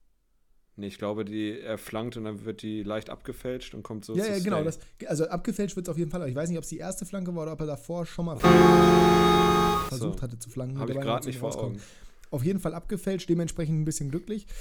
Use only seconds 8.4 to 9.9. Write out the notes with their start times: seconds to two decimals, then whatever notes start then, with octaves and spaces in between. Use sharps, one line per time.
8.44 D2 F3 F#4 G#4 C#6 D#6